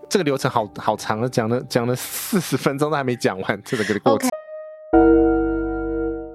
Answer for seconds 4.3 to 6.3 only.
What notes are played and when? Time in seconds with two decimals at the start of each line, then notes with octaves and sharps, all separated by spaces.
4.32 D#5
4.93 G1 E4 A#4 D#5 F#5 F6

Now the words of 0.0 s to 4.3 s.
这个流程好好长了，讲了讲了四十分钟都还没讲完，这个过程。